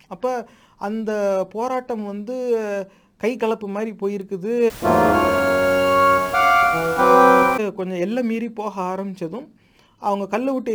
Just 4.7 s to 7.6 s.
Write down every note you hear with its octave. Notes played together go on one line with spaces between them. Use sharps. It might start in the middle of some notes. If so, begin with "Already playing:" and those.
E2 G#2 F#3 A3 A#3 F4
F#2 C#5 F6
F5 F#5 D6 F6
E3
F#3 C4 B4 G5 D6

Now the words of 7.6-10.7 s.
கொஞ்சம் எல்லாம் மீறி போக ஆரம்பித்ததும் அவங்க கல்லை விட்டு